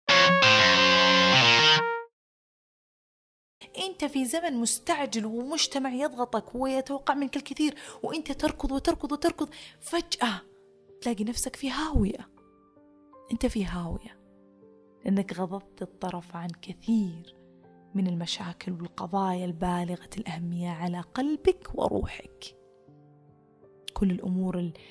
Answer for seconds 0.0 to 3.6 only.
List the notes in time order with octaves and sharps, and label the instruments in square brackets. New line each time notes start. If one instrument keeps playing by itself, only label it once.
[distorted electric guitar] F2 [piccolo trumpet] C#5
[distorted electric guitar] A2 [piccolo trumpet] C5
[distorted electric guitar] F#2
[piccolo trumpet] C5
[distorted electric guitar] C3
[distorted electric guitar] A#2 [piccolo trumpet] A#4
[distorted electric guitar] D#3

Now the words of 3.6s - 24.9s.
أنت في زمن مستعجل ومجتمع يضغطك ويتوقع منك الكثير وأنت تركض وتركض وتركض فجأة تلاقي نفسك في هاوية. أنت في هاوية لأنك غضضت الطرف عن كثير. من المشاكل والقضايا البالغة الأهمية على قلبك وروحك. كل الأمور